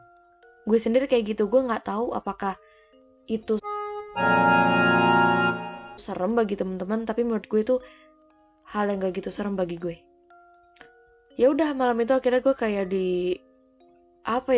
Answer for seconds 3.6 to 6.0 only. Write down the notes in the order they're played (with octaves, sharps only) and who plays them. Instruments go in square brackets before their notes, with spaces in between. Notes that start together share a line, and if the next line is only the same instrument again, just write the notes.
[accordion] G#4
F2 A#2 F#3 G#5 A#5 F6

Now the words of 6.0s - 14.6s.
serem bagi teman-teman tapi menurut gue itu hal yang gak gitu serem bagi gue. Ya udah malam itu akhirnya gue kayak di apa